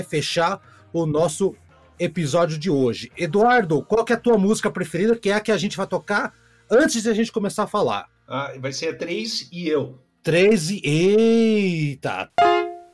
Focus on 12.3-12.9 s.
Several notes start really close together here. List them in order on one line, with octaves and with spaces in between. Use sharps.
F5 G#4 F4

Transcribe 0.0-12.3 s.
fechar o nosso episódio de hoje. Eduardo, qual é a tua música preferida, que é a que a gente vai tocar antes de a gente começar a falar? Ah, vai ser a 3 e eu. 13, eita,